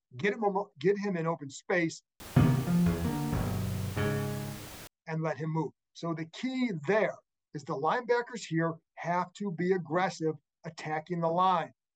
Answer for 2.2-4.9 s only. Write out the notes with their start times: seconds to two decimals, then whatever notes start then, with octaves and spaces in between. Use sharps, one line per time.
2.36 C3 D#3 A#3 B3
2.67 F3
2.86 E2
3.05 D3 A#3
3.32 G1 B2 F#3
3.97 G#2 C#3